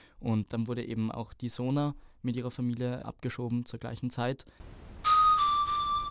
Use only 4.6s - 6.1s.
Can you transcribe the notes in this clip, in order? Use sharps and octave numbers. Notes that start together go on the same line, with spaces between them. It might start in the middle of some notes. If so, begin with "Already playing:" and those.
D#6
D6
D6